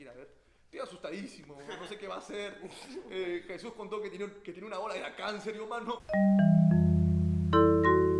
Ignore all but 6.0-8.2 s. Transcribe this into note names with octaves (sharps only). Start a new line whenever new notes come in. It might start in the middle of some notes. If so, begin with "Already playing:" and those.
G3 D#5
E3
F2
E4 A4 D5 C6 G6
F#4 C6 A#6